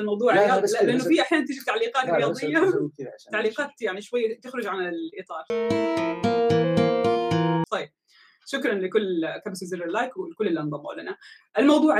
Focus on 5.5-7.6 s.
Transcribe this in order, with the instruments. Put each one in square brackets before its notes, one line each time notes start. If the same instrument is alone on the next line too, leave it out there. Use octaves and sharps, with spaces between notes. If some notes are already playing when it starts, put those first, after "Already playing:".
Already playing: [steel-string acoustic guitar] A3 [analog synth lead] A#4
[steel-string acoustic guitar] E4
F3
[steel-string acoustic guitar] A#3 [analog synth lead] A#4
[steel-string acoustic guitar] E3
[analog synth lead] C5
[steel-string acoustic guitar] A#3
[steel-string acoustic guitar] F4 [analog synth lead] A#4
[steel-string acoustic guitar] E3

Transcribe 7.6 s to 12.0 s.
طيب شكرا لكل كبسوا زر اللايك ولكل اللي انضموا لنا. الموضوع